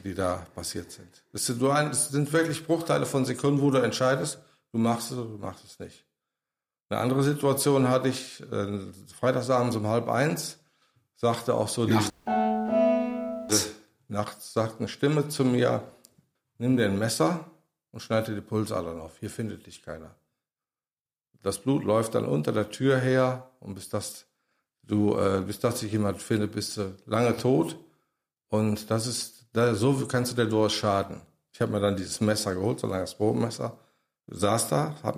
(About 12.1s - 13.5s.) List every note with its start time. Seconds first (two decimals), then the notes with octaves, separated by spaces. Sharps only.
12.27 A3 F#5
12.68 B3 E5